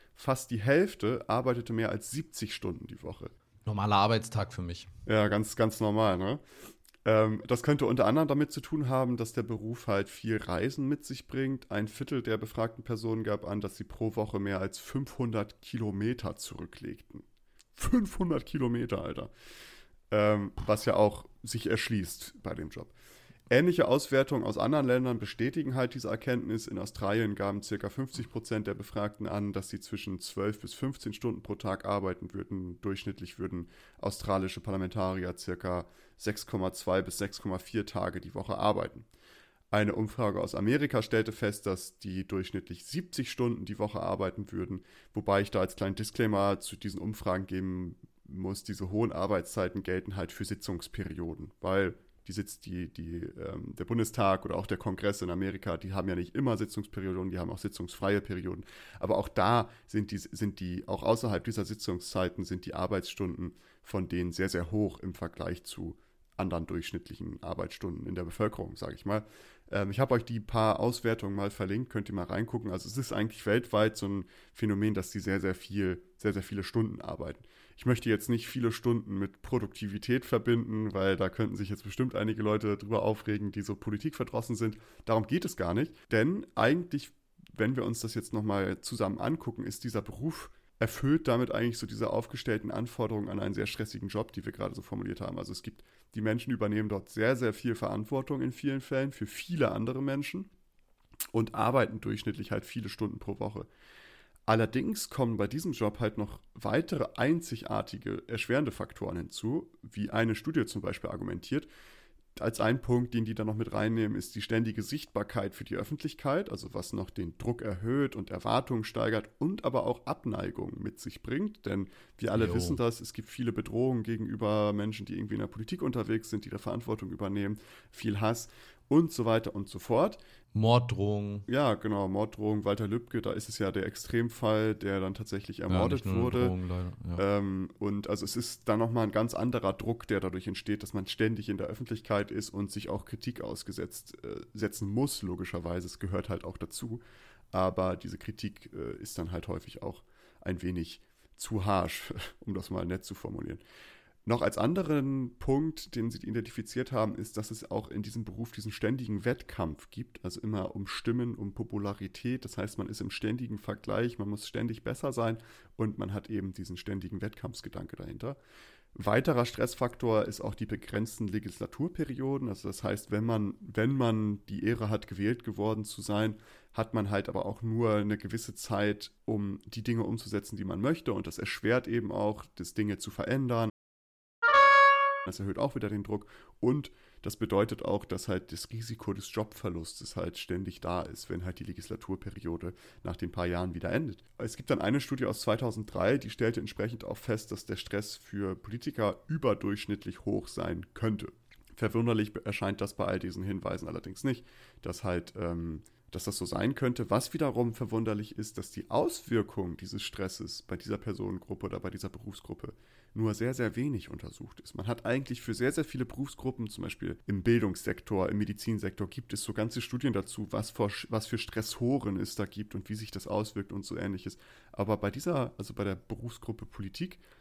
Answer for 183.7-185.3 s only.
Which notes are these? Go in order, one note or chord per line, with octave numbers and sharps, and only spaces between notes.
A#4
D5
C#5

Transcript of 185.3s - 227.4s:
Es erhöht auch wieder den Druck. Und das bedeutet auch, dass halt das Risiko des Jobverlustes halt ständig da ist, wenn halt die Legislaturperiode nach den paar Jahren wieder endet. Es gibt dann eine Studie aus 2003, die stellte entsprechend auch fest, dass der Stress für Politiker überdurchschnittlich hoch sein könnte. Verwunderlich erscheint das bei all diesen Hinweisen allerdings nicht, dass halt ähm, dass das so sein könnte. Was wiederum verwunderlich ist, dass die Auswirkung dieses Stresses bei dieser Personengruppe oder bei dieser Berufsgruppe nur sehr, sehr wenig untersucht ist. Man hat eigentlich für sehr, sehr viele Berufsgruppen, zum Beispiel im Bildungssektor, im Medizinsektor, gibt es so ganze Studien dazu, was, für, was für Stressoren es da gibt und wie sich das auswirkt und so ähnliches. Aber bei dieser, also bei der Berufsgruppe Politik,